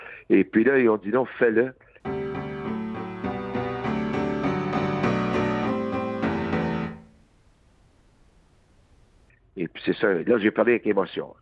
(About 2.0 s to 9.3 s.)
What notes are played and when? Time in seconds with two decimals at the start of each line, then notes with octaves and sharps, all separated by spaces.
2.05 D2 C3 G3
2.34 D2 C3 G3
2.65 A2 F#3 A3
2.94 A2 F#3 A3
3.24 C2 B2 G3 B3
3.54 C2 B2 G3 B3
3.84 D2 C3 F#3 A3 D4
4.13 D2 C3 F#3 A3 D4
4.44 A1 G2 D3 F#3
4.73 A1 G2 D3 F#3
5.03 B1 B2 F#3 A3 D4
5.33 B1 B2 F#3 A3 D4
5.62 A2 G3 C4
5.92 A2 G3 C4
6.22 F#1 E2 C3 E3 A3
6.52 F#1 E2 C3 E3 A3